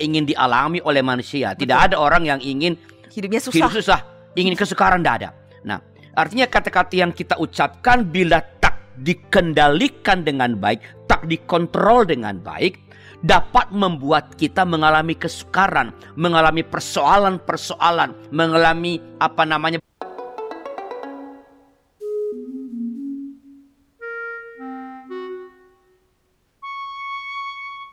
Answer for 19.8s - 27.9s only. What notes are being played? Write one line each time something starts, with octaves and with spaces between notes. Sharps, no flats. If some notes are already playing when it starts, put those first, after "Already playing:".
F#3
B4
A4
E4
C#5
G4
B4
C#4
G#4
B3
C4
A#3
C#4
A#4
C4
F#4
C#6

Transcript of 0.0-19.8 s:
ingin dialami oleh manusia. Betul. Tidak ada orang yang ingin hidupnya susah. Hidup susah, ingin kesukaran tidak ada. Nah, artinya kata-kata yang kita ucapkan bila tak dikendalikan dengan baik, tak dikontrol dengan baik, dapat membuat kita mengalami kesukaran, mengalami persoalan-persoalan, mengalami apa namanya